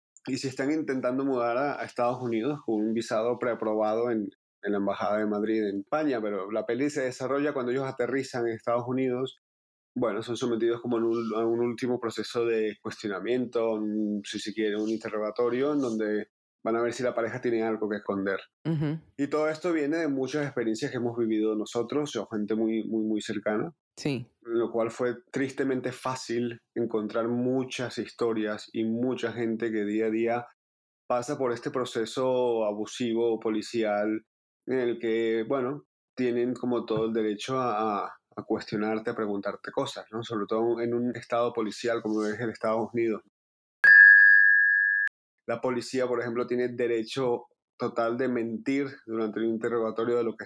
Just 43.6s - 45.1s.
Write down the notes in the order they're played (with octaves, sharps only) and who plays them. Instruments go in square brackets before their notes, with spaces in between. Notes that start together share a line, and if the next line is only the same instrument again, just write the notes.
[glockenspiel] G#6 A6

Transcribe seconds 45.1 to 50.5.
La policía, por ejemplo, tiene derecho total de mentir durante el interrogatorio de lo que